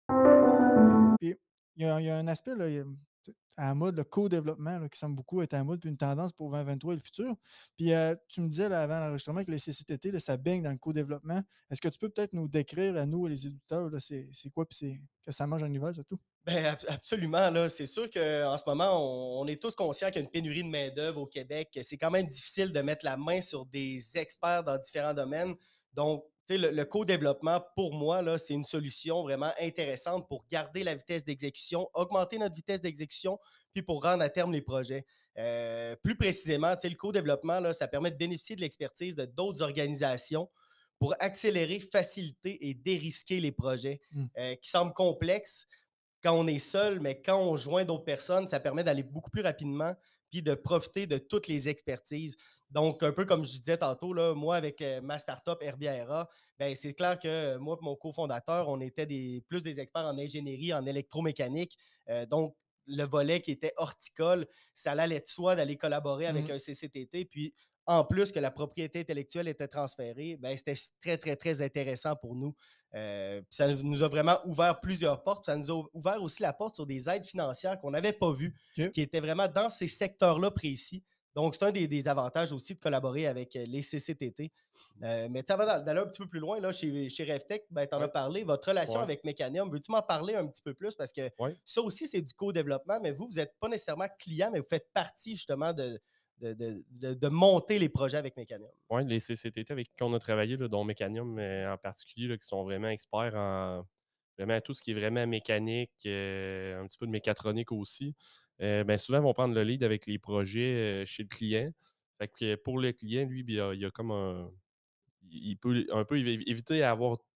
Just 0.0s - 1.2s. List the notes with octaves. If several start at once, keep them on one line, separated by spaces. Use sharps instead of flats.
C4
D4
B3
B3
A3
A3